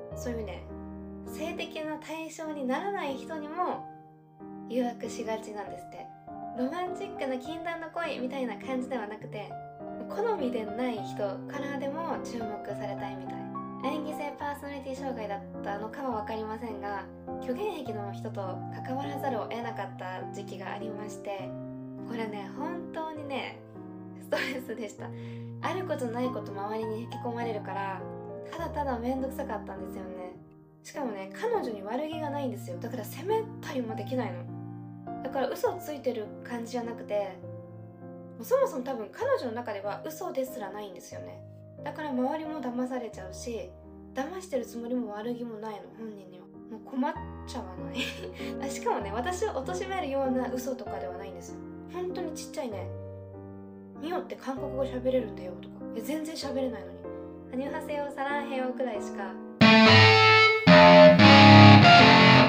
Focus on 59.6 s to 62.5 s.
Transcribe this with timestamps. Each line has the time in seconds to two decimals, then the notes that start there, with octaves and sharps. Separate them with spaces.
59.62 A3
59.86 A4 B5
60.67 F2
61.19 G#2 C#4
61.82 D2 F5
61.99 C3 A3